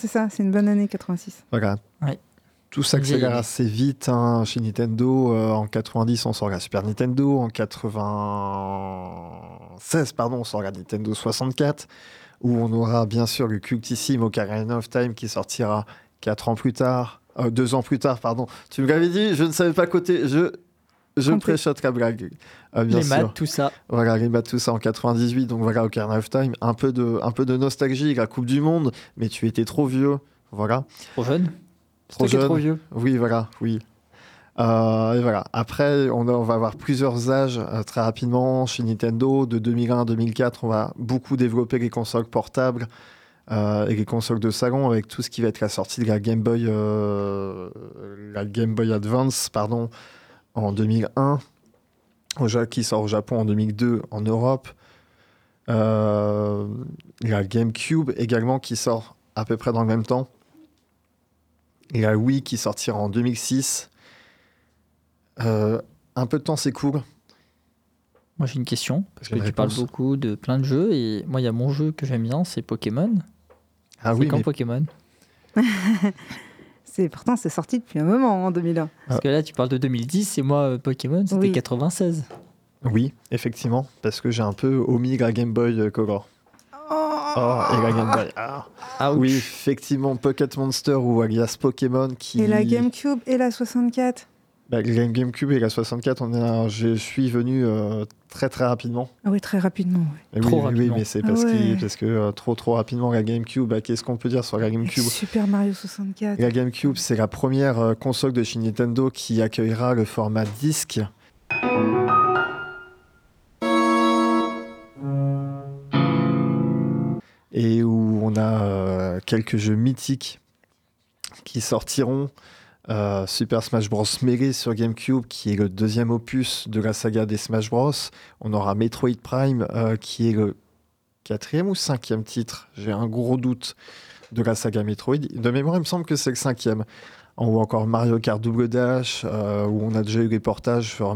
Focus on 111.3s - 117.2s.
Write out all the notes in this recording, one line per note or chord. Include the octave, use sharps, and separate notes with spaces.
D#7
B3
A2
B2
D#6
F#4
F6
A#3 E4 C#5
C#3
A2 C#3 E3 F3